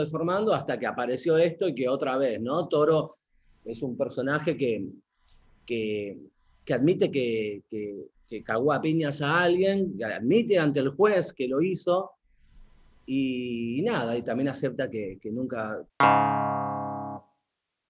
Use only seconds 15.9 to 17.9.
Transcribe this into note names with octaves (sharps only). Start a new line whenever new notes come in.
G#2 C#3